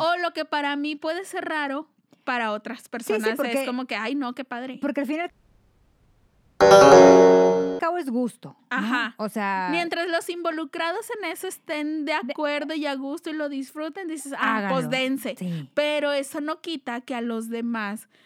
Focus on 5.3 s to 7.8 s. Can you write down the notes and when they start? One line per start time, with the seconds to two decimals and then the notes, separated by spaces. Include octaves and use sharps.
6.61 G2
6.71 G3
6.81 C#3
6.92 F#2